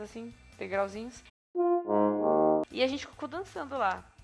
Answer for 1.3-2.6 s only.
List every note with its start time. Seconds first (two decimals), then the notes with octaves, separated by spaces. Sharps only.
1.56 F4
1.87 G#2
2.19 D#2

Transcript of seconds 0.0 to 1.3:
assim, degrauzinhos.